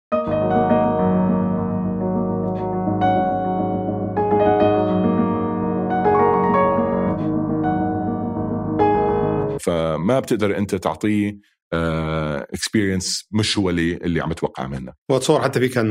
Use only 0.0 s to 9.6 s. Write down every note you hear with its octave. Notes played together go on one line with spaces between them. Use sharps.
A#3 D#5 D#6
G#1 D#5
F#3
F#5
A#3
A#3 D#5
A#3
F#2
F#3
A#3
G#1
F#2
F#2
G#1
F#3
A#3
G#1
F#3
F#3
F#3
G#2
C#4 F#5
G#2
G#2
F#3
G#2
G#2
G#2
G#2
G#2 G#4 G#5
G#2 G#4 G#5
D#5
G#2 F#5
G#2 D#5
F#3
F#2
A#3
A#3
F#2
F#2
F#1
F#3
F#3 F#5
F#1 G#4 G#5
C#6
A#3 A#4 A#5
F#2 C#6
A#3 A#5
C#5 C#6
F#1
A#3
F#1
G#1
D#3
A#3
D#3
F#2 F#5
G#1
F#2
A#3
A#3
G#1
A#3
D#3
G#1 G#4 G#5
G#1
G#1
D#3
C#3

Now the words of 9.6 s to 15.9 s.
فما بتقدر أنت تعطيه experience آه، مش هو اللي اللي عم تتوقع منه. واتصور حتى في كان